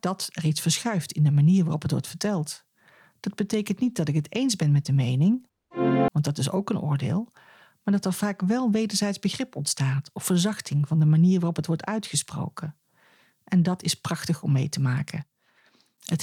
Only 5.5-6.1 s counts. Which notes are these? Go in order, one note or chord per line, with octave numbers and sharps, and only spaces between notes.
C#3 F#3 A3 C4 F4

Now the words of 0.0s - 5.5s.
dat er iets verschuift in de manier waarop het wordt verteld. Dat betekent niet dat ik het eens ben met de mening,